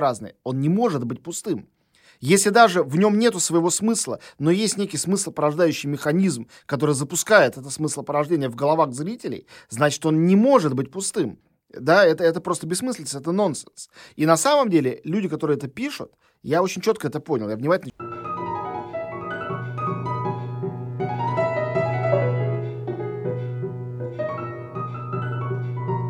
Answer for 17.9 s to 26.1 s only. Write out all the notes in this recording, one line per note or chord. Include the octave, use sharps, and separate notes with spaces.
A#2 E6
E6
D#6
A#2 B5
A#5
G#5
F#5
A#2 G#5
E5
A#2 C#6
D#6
F#6
E6
B2 C#6
D#6
B2 C#6
B5
B2 G#5
B2
B2 F#5
G#5
A#5
B5
B2 E5
D#5
B2 E5
G#5
F#5
E5
B2 C#5
B4
G#4
A#2
A#2 F#4
G#4
B2 B4
B2
A#2 B4
D#5
C#6
A#2 E6
B2 D#6
E6
B2 E6
F#6
E6
C#6
B2
B5
B2 A#5